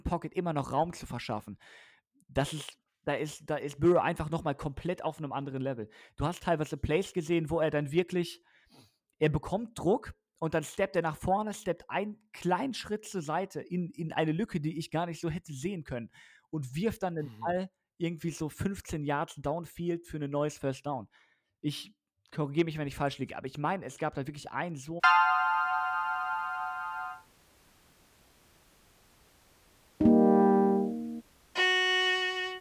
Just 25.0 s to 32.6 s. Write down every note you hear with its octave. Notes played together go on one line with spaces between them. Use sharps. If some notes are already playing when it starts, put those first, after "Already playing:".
F#5 A5 C6 D#6 F6 G6
G3 A#3 D#4
F#4